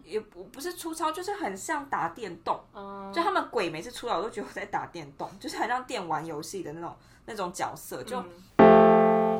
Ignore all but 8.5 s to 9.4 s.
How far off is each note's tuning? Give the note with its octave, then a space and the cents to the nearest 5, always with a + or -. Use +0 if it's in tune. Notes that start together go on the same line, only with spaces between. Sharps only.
F3 +0 A3 +0 G4 +20